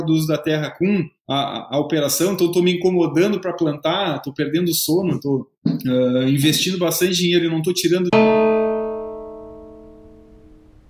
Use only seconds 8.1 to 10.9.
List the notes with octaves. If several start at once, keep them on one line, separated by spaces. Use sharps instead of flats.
A3 D#4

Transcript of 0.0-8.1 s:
do uso da terra com a, a operação, então estou me incomodando para plantar, estou perdendo sono, estou uh, investindo bastante dinheiro e não estou tirando